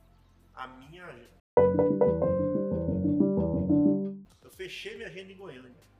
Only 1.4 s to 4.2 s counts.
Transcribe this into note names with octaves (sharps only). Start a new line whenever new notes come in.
F#1 B4
D3
B4
G3
B4
E2
F#1 C5
D3
G3
E2
F#1
D3
G3
E2
F#1
D3
G3